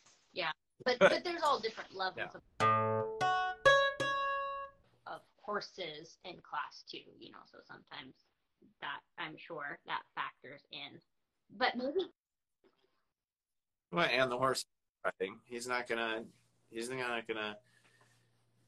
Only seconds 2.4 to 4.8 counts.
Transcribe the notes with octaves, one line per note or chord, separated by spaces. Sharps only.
A2
F#4
C#5
C#5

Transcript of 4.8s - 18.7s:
of, of horses in class two, you know, so sometimes that, I'm sure, that factors in. But maybe. Well, and the horse riding. He's not going to, he's not going to